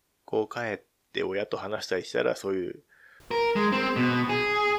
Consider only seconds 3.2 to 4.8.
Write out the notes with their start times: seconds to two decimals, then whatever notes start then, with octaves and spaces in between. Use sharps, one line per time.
3.31 A#4
3.56 G#3
3.72 C4
3.96 B2
4.29 G#4